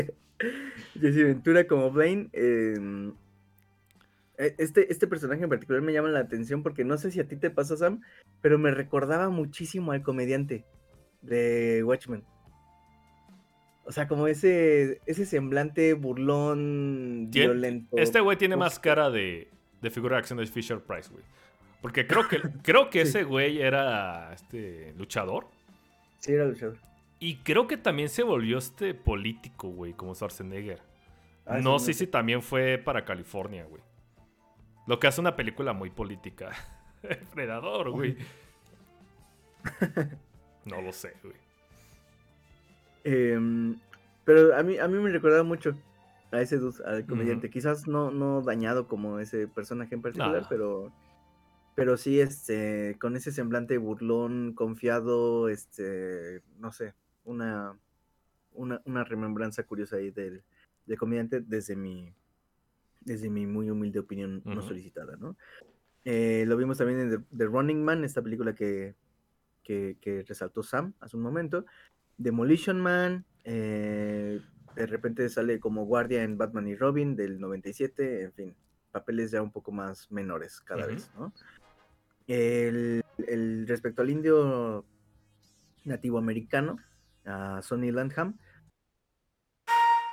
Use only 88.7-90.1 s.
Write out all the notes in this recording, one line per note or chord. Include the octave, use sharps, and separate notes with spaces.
A#5